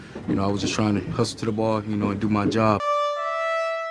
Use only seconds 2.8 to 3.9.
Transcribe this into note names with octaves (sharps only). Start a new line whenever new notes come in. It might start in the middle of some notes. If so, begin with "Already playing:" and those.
Already playing: D5
E5